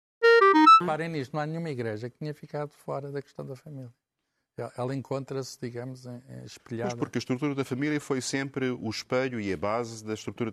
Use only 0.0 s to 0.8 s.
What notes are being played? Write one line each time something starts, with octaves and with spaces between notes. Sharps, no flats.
A#4
G4
D#4
E6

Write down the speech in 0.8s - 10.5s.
Reparem nisto, não há nenhuma igreja que tenha ficado fora da questão da família. Ela encontra-se, digamos, espelhada. Mas porque a estrutura da família foi sempre o espelho e a base da estrutura